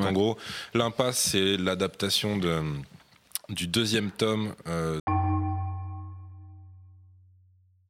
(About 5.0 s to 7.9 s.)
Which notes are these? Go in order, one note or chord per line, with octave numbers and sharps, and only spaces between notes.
F#2 D#4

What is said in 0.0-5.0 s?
Ouais. qu'en gros, L'Impasse, c'est l'adaptation de du deuxième tome euh,